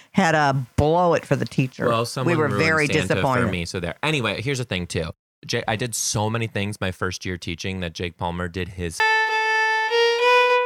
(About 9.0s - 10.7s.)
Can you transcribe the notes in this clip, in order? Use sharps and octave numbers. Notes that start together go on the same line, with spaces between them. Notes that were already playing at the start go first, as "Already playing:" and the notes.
Already playing: A4
A4
A#4
B4